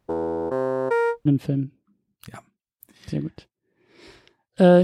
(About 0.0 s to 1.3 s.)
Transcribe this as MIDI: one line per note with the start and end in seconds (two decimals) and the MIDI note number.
0.09 0.49 40
0.51 0.88 48
0.91 1.11 70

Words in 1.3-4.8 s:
den Film. Ja. Sehr gut. Äh,